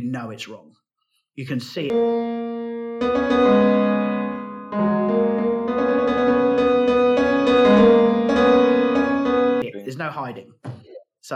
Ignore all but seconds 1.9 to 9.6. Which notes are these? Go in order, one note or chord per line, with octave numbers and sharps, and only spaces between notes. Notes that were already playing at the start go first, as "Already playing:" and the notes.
Already playing: A#3
B3
C#4
B3
G#3
G#3
F#3
A#3
A#3
B3
C#4
B3
C#4
B3
C#4
B3
B3
B3
C#4
B3
G#3
A#3
C#4
B3
C#4
B3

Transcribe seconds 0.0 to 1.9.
know it's wrong. You can see